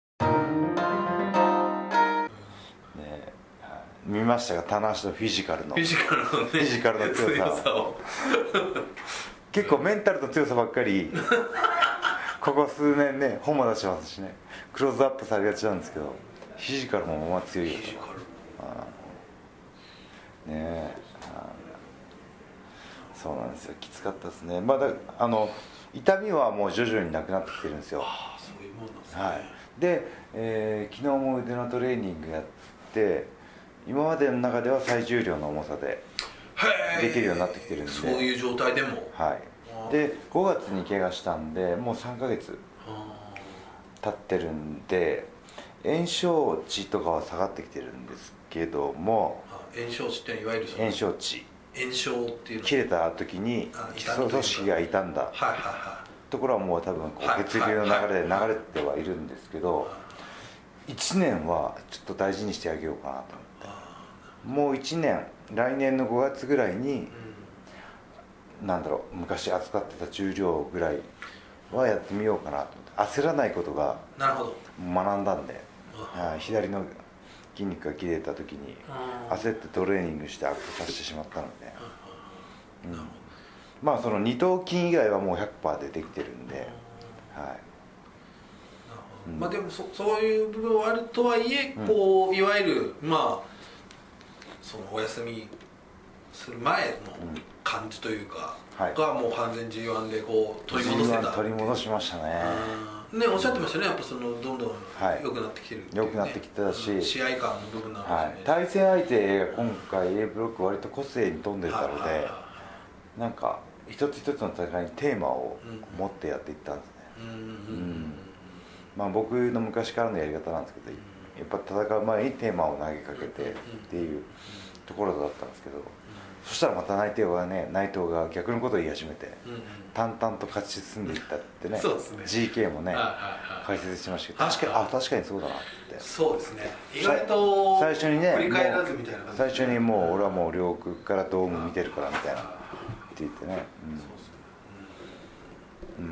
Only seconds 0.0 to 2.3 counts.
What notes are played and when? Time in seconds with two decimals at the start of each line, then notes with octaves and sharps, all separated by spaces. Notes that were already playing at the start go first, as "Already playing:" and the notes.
0.20 A#2 G3 A#3 D#4 A#4
0.35 D3
0.49 D#3
0.63 F3
0.77 F3 G#3 C4 F4
0.91 G3
1.06 F3
1.19 G3
1.34 D3 F3 C4 D#4
1.91 G#3 D#4 A#4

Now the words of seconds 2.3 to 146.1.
て、ねはい。見ましたが棚橋のフィジカルの。フィジカルのねフィジカルの強さを。結構メンタルの強さばっかり。ここ数年ね本も出してますしね。クローズアップされがちなんですけどフィジカルもまあ強いよフィジカルねえ。はいそうなんですよ。きつかったですね。まあだあの痛みはもう徐々になくなってきてるんですよ。ああそういうもんなんですね、はい。で、えー昨日も腕のトレーニングやって今までの中では最重量の重さでできるようになってきてるんで。そういう状態でも。はい。で5月に怪我したんでもう3ヶ月あ 経ってるんで炎症値とかは下がってきてるんですけども炎症値っていわゆる炎症値。炎症っていうの。切れた時に基礎組織が傷んだ。ところはもう多分こはいう血流の流れで流れてはいるんですけど 1年はちょっと大事にしてあげようかなと思って。もう1年来年の5月ぐらいに なんだろう昔扱ってた重量ぐらいはやってみようかなと思って。焦らないことが学んだんで。あはい左の筋肉が切れた時にあ焦ってトレーニングして悪化させてしまったので。なるほど。まあその二頭筋以外はもう100%出てきてるんで。はい。まあでもそそういう部分はあるとはいえこう、いわゆるまあそのお休みする前の感じというか、はい。がもう完全 G1 でこう取り戻せた。G1 取り戻しましたね。うんねおっしゃってましたね。やっぱそのどんどんはい。良くなってきてるってね。良くなってきてたし。うん。試合感の部分なのかもしれないはい、対戦相手が今回 A ブロック割と個性に富んでたのではいはいはいは なんか一つ一つの戦いにテーマを持ってやっていったんですね、うん。まあ、僕の昔からのやり方なんですけどやっぱ戦う前にテーマを投げかけてっていうところだったんですけどそしたらまた内藤がね内藤が逆のことを言い始めてうんうん。淡々と勝ち進んでいったってねそうですね。GK もねはいはいはい。解説してましたけど確かにはいあ確かにそうだなって。そうですね。意外と最初にね最初にもう俺はもう両国からドーム見てるからみたいな。って言ってね、うん。